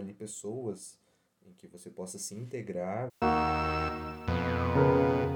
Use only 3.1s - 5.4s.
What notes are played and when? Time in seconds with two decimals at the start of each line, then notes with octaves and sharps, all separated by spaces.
3.22 D#2 A#3 F#4 E6
4.28 F2 B2
4.75 C#3 A#4 B4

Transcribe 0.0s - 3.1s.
ali pessoas em que você possa se integrar,